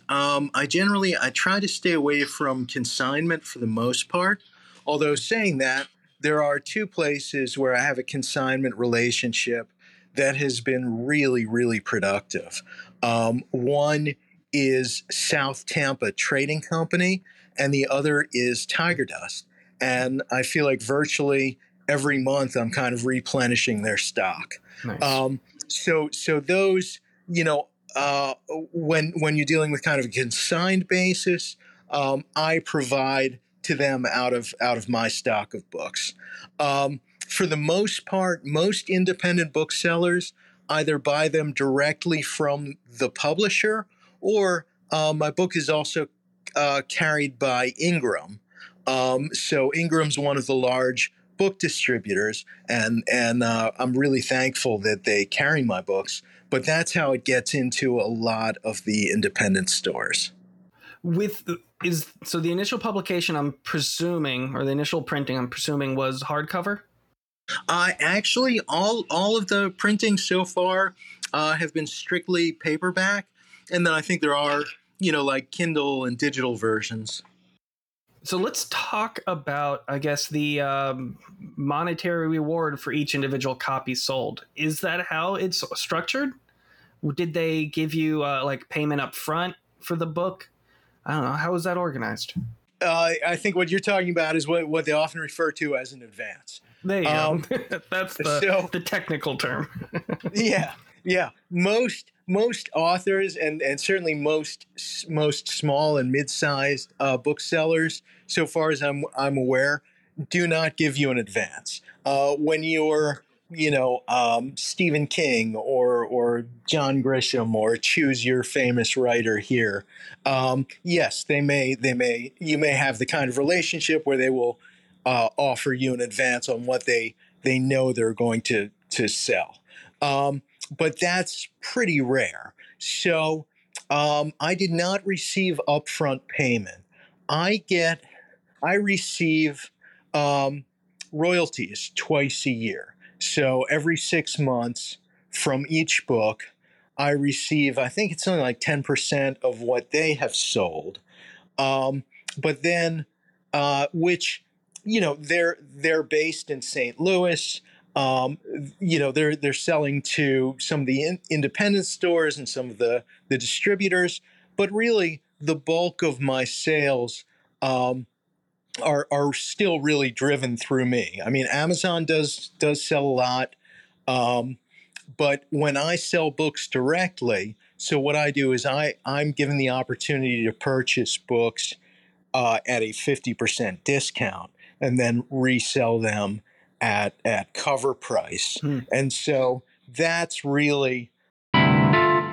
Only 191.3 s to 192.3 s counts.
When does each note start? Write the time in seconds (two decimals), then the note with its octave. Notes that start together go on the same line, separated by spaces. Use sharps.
191.54 D2 G2 C3 E4 B5
191.93 F4 A4 E5